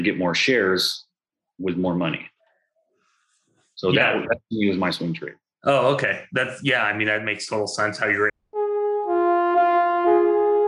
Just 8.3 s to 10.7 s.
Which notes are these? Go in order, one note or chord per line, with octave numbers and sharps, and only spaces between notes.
G#4
F4
F4
G#4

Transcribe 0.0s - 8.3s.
get more shares with more money. So yeah. that, that was my swing trade. Oh, okay. That's yeah. I mean, that makes total sense. How you were